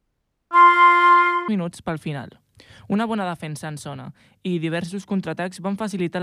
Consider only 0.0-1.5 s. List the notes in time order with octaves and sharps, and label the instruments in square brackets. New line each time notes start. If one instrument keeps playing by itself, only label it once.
[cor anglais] F4 [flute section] C6